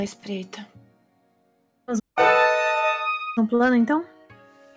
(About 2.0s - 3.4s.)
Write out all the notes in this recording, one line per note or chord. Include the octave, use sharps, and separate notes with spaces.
A4 B4 D#5 F#5 A5 D#6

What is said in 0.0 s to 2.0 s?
à espreita. Temos